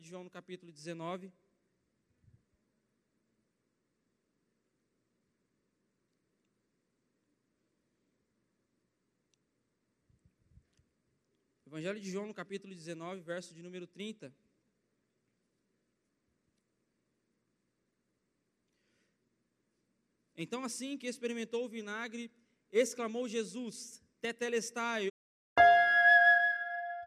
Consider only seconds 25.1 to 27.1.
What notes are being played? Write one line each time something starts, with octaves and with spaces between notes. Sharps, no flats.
F5 G#6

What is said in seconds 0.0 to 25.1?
de João, no capítulo 19. Evangelho de João, no capítulo 19, verso de número 30. Então, assim que experimentou o vinagre, exclamou Jesus: Tetelestai,